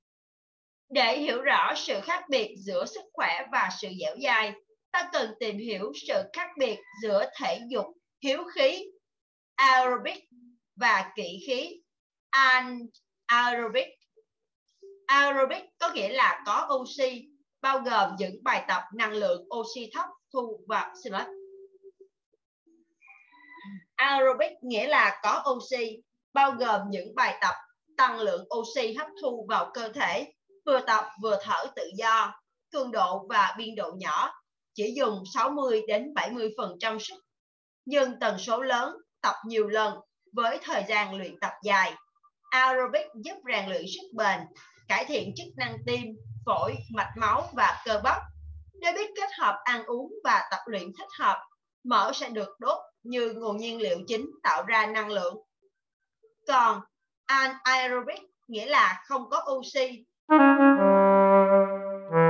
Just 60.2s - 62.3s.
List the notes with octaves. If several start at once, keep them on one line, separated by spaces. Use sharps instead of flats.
D#4
C#4
C#4
G3
E3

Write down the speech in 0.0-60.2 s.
Để hiểu rõ sự khác biệt giữa sức khỏe và sự dẻo dai, ta cần tìm hiểu sự khác biệt giữa thể dục, hiếu khí, aerobic và kỹ khí anaerobic. Aerobic có nghĩa là có oxy, bao gồm những bài tập năng lượng oxy thấp thu và xin lỗi. Aerobic nghĩa là có oxy, bao gồm những bài tập tăng lượng oxy hấp thu vào cơ thể, vừa tập vừa thở tự do, cường độ và biên độ nhỏ, chỉ dùng 60 đến 70% sức, nhưng tần số lớn, tập nhiều lần với thời gian luyện tập dài. Aerobic giúp rèn luyện sức bền, cải thiện chức năng tim, phổi, mạch máu và cơ bắp. Nếu biết kết hợp ăn uống và tập luyện thích hợp, mỡ sẽ được đốt như nguồn nhiên liệu chính tạo ra năng lượng. Còn anaerobic nghĩa là không có oxy,